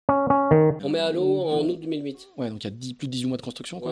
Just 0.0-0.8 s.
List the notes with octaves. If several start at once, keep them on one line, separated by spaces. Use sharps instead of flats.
C#4
C#4
D#3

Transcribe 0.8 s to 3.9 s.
On met à l'eau en août 2008. Ouais, donc il y a 10, plus de 18 mois de construction, quoi.